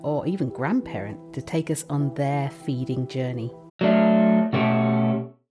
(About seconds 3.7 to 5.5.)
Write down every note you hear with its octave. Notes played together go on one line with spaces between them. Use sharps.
F#3 A3 D4
B2 A3 C#4 G4